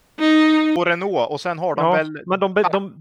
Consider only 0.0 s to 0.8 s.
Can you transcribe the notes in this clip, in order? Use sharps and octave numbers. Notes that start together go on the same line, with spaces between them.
D#4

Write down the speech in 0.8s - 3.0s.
och Renault och sen har de ja, väl... Men de, de, de,